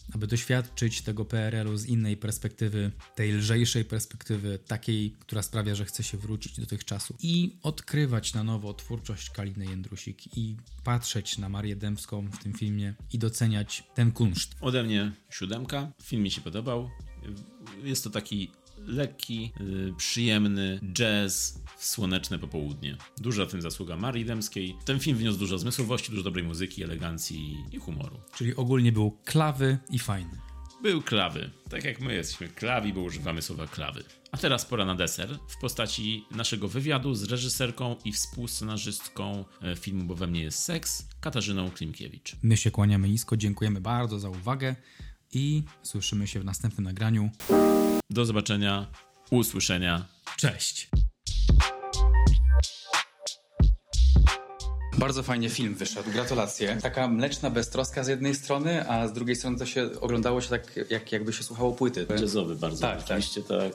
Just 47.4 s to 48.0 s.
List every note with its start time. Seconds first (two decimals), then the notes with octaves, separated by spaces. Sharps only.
47.49 G3 A#3 D#4 G4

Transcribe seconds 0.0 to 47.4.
aby doświadczyć tego PRL-u z innej perspektywy, tej lżejszej perspektywy, takiej, która sprawia, że chce się wrócić do tych czasów i odkrywać na nowo twórczość Kaliny Jędrusik i patrzeć na Marię Dębską w tym filmie i doceniać ten kunszt. Ode mnie siódemka, film mi się podobał. Jest to taki lekki, yy, przyjemny jazz w słoneczne popołudnie. Duża w tym zasługa Marii Demskiej. Ten film wniósł dużo zmysłowości, dużo dobrej muzyki, elegancji i humoru. Czyli ogólnie był klawy i fajny. Był klawy. Tak jak my jesteśmy klawi, bo używamy słowa klawy. A teraz pora na deser w postaci naszego wywiadu z reżyserką i współscenarzystką e, filmu Bo we mnie jest seks, Katarzyną Klimkiewicz. My się kłaniamy nisko, dziękujemy bardzo za uwagę i słyszymy się w następnym nagraniu.